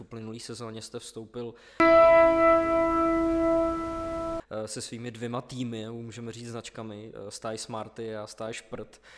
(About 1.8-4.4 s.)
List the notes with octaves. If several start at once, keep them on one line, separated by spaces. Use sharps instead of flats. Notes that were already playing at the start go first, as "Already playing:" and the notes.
Already playing: E4 E5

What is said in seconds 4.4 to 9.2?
se svými dvěma týmy, můžeme říct značkami, Staj Smarty a Staj Šprt,